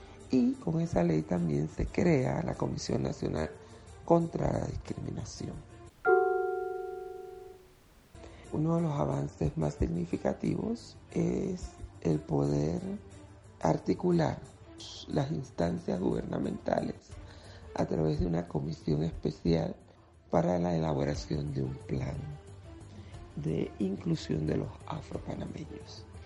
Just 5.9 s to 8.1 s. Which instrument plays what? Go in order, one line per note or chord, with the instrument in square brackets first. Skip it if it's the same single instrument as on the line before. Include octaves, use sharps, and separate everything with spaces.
[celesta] F#4 G4 A4 F#5 F6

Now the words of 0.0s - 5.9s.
y con esa ley también se crea la Comisión Nacional contra la Discriminación.